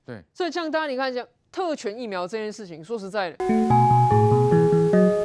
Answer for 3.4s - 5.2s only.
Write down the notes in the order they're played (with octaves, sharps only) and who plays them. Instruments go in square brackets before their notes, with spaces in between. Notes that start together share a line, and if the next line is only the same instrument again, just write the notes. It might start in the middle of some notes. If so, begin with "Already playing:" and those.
Already playing: [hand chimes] F#4 F#5
[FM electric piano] A3
[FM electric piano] B2 [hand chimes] G#5
[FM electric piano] B2
[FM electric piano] A2 [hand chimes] G#4
[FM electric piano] B2
[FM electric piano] E3 [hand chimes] G#4
[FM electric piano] E3
[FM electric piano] F#3 [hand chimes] D#5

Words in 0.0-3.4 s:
对，所以像大家你看一下特权疫苗这件事情，说实在的，